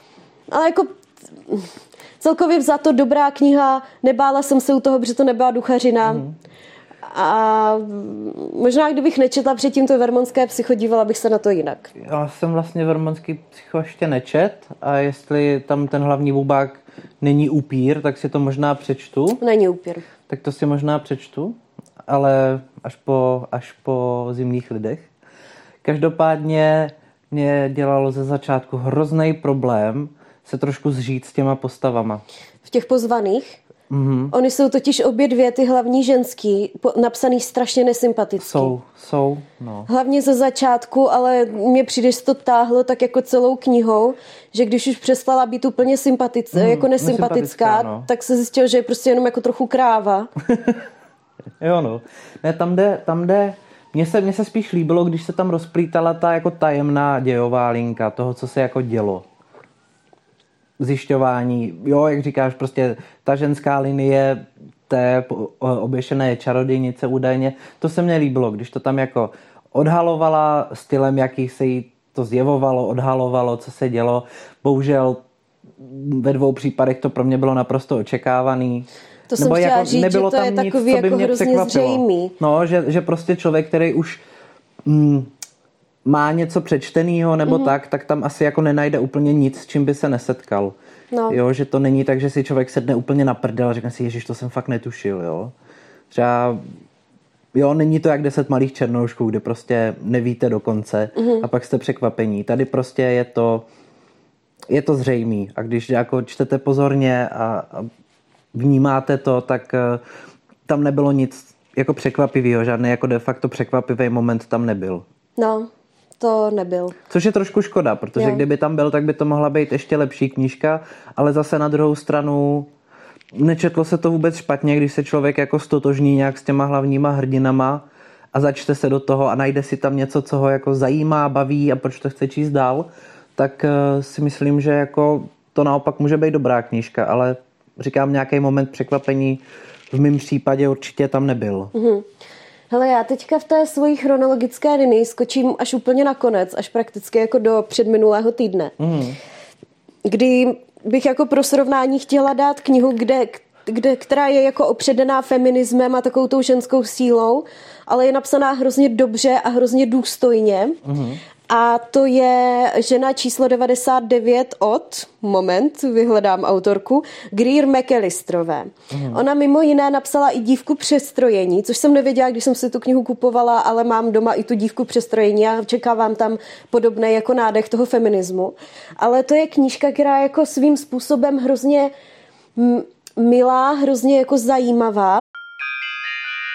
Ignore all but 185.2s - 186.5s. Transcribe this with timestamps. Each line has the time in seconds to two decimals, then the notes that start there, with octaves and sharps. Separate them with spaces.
185.35 F6
185.59 D#6 G6 G#6 D7 D#7
185.82 C7 E7 F#7
186.04 A6 A#6 D7 F7 F#7
186.24 F#6 D7 F#7